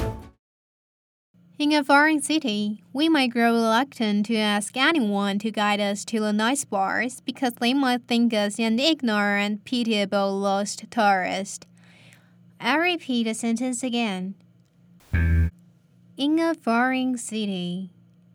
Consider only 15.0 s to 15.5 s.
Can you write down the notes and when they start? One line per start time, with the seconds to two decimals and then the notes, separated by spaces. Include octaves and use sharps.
15.13 E2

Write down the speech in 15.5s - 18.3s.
In a foreign city,